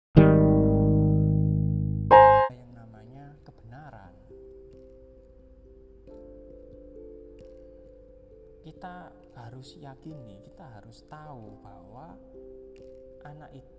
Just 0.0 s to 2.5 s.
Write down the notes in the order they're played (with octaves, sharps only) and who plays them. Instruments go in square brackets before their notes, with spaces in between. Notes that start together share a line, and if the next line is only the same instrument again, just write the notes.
[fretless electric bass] G#1 D#3 G3
[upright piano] C5 G#5 A#5